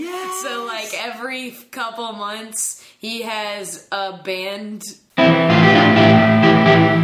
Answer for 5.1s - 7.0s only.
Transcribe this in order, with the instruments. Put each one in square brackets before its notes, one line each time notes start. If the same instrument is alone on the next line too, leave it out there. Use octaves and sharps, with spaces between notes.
[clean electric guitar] C4 E4
E3
A2 F4
G4
E3 D4 F4
A2 E4 G4
A2
E3 E4 G4
E3 E4 G4